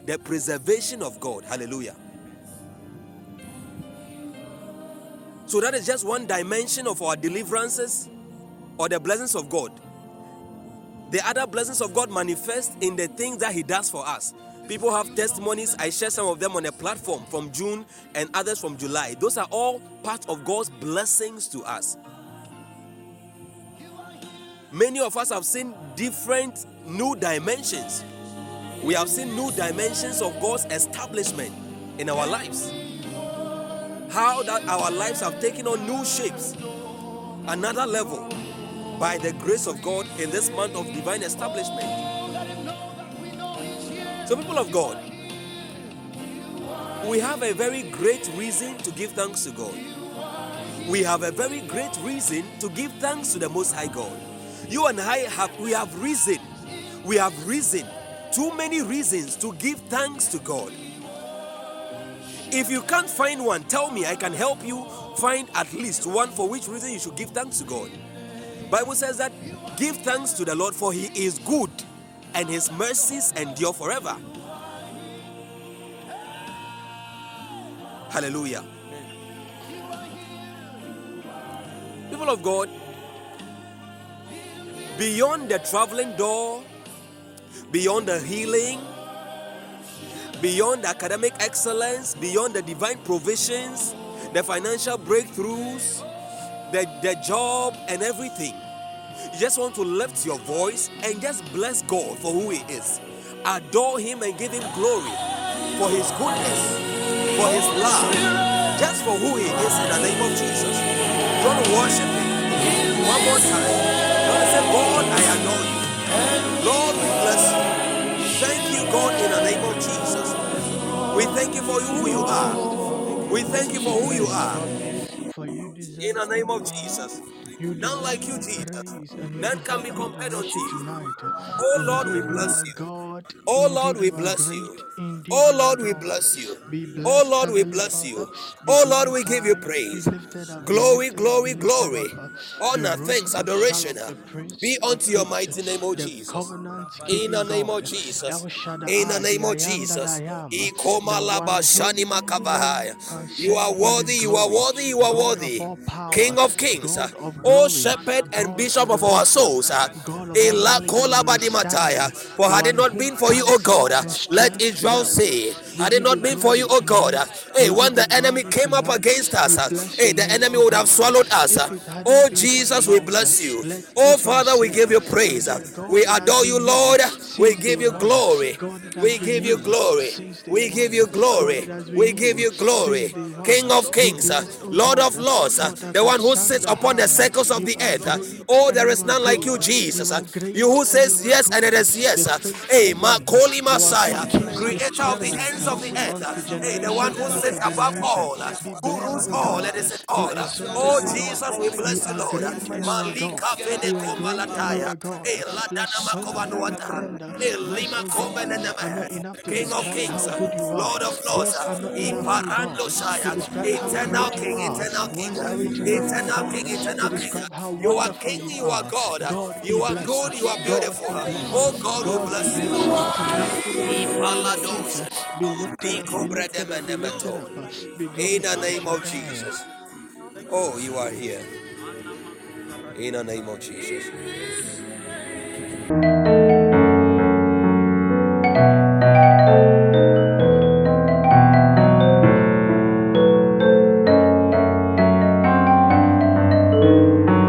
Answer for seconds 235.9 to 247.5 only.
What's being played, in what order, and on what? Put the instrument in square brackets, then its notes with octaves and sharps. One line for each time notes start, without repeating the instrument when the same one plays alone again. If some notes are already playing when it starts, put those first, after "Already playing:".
Already playing: [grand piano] E2 D#3 D#4
[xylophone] E5
[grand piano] A3 [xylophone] D#5
[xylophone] F#5
[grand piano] F#2
F#2
F#3
B3
[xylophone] F#5
[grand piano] B2 [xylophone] E5
[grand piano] B2 [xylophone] D#5
[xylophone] G5
F#5
E5
D#5
[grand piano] A3 [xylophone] C5
[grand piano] D#4 [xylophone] C5
[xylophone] A4
[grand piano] E2 [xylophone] B4
[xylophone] B4
[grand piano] C4 [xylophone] D#5
[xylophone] E5
G5
[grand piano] B2 [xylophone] F#5
[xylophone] E5
[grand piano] F#3 [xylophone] D#5
[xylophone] C5
[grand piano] A2
E4
[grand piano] F#3 [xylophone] B4
[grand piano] A3 [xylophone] C5
[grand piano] F#2 [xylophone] D#5
[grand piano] F#2 [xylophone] E5
[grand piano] F#3 [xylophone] E5
[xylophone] D#5
[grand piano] C4 [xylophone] F#5
[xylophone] G5
[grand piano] G2 [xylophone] F#5
[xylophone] E5
[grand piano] G2
[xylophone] D#5
A4
[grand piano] D#3 [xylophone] B4
[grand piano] F#3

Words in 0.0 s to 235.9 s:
the preservation of God. Hallelujah. So, that is just one dimension of our deliverances or the blessings of God. The other blessings of God manifest in the things that He does for us. People have testimonies. I share some of them on a platform from June and others from July. Those are all part of God's blessings to us. Many of us have seen different new dimensions. We have seen new dimensions of God's establishment in our lives. How that our lives have taken on new shapes, another level, by the grace of God in this month of divine establishment. So, people of God, we have a very great reason to give thanks to God. We have a very great reason to give thanks to the Most High God. You and I have we have reason. We have reason. Too many reasons to give thanks to God. If you can't find one, tell me. I can help you find at least one for which reason you should give thanks to God. Bible says that give thanks to the Lord for he is good and his mercies endure forever. Hallelujah. People of God, beyond the traveling door, beyond the healing, beyond the academic excellence, beyond the divine provisions, the financial breakthroughs, the, the job, and everything you just want to lift your voice and just bless God for who He is. Adore Him and give Him glory for His goodness, for His love, just for who He is in the name of Jesus. You worship Him one more time. You want say, God, I adore you. Lord, we bless you. Thank you, God, in the name of Jesus. We thank you for who you are. We thank you for who you are. In the name of Jesus. None like you, Jesus. None can be compared unto you. Oh Lord, we bless you. Oh Lord, we bless you. Oh Lord, we bless you. Oh Lord, we bless you. Oh Lord, we give you praise. Glory, glory, glory. Honor, thanks, adoration be unto your mighty name, oh O Jesus. In the name of Jesus. In the name of Jesus. You are worthy, you are worthy, you are worthy. King of kings. O shepherd and bishop of our souls. uh, For had it not been for you, O God, uh, let Israel say, had it not been for you, O God, hey, when the enemy came up against us, hey, the enemy would have swallowed us. Oh Jesus, we bless you. Oh Father, we give you praise. We adore you, Lord. We give you glory. We give you glory. We give you glory. We give you glory. King of kings, Lord of lords, the one who sits upon the circles of the earth. Oh, there is none like you, Jesus. You who says yes and it is yes. Hey, Makoli Messiah, creator of the ends of the earth. Hey, the one who sits above all, who rules all and is in all. Oh Jesus, we bless you, Lord. Malika vene komalataya. Eh, hey, ladana makovanuata. Hey, eh, lima koveneneme. King of kings, Lord of lords. Iparando shaya. Eternal king, eternal king. Eternal king, eternal king. You are king, you are God. You are good, you are beautiful. Oh God, we bless you. Ipalados. In the name of Jesus. Oh, you are here. In the name of Jesus.